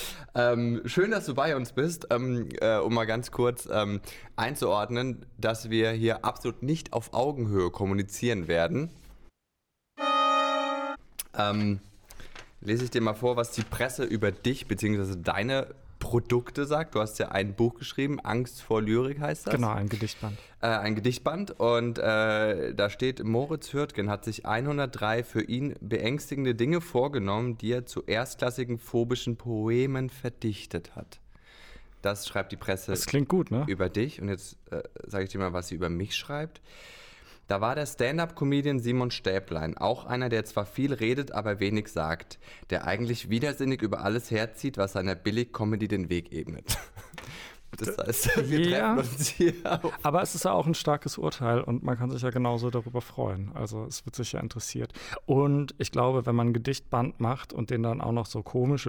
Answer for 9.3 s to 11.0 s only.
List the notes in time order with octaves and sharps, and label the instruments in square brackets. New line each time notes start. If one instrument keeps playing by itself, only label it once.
[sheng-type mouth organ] C#4 D4 [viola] D#5